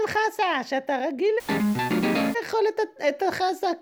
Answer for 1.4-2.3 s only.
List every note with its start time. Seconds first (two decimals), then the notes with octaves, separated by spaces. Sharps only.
1.49 E2 G3 G#3 C#4 A5
1.60 G#3
1.75 B2 A5
1.90 F#3 A3 B3 D4 F4
2.02 F#3 A#3 C4 D#4 G4 G#4
2.15 A3 C#4 A4 D5 D#5 F5